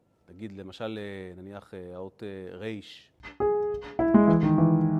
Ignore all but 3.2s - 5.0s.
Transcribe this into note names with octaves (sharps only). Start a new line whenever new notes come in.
G#4
E4
G#3
E3
D#3
E3